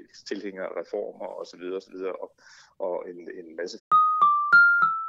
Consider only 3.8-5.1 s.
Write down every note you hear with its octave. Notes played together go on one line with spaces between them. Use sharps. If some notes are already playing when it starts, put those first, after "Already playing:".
D#6
D6
F6
E6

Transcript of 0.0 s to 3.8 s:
tilhængere af reformer osv. Og, videre, og, og en, en masse